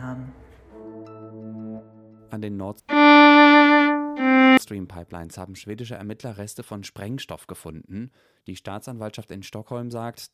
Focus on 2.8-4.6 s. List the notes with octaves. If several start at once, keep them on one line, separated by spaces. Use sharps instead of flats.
D4
C4